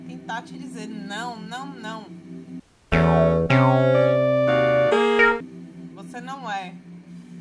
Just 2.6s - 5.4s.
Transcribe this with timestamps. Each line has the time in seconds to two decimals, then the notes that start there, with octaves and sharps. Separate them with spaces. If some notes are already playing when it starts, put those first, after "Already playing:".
2.92 E2 F#3 A3 C#4
3.50 C3 C#4
3.95 D5
4.47 D#2 F#4 F5
4.92 A#3 G#4
5.19 A#4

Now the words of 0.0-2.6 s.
Tentar te dizer não, não, não.